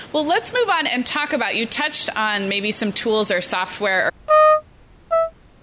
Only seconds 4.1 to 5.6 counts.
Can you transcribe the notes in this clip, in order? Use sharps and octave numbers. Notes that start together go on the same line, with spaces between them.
D#5
E5